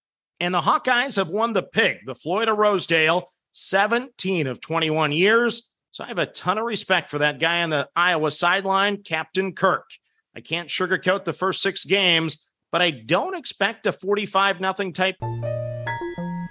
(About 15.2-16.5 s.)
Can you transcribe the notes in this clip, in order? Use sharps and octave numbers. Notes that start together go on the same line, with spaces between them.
A#2 A5
D5 D#5
A#5 G#6 B6
F4
F3